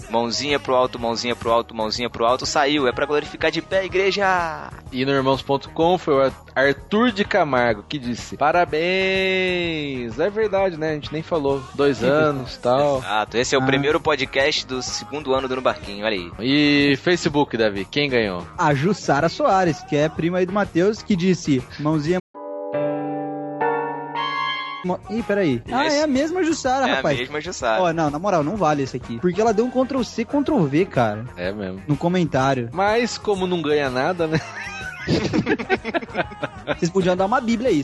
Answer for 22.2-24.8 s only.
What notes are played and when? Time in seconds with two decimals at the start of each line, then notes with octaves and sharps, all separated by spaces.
22.34 D4 G#4 B4
22.74 D3 G3 D5
23.61 C#4 A#4 F5 F#5 A5
24.15 C#5 A#5 C6 C#6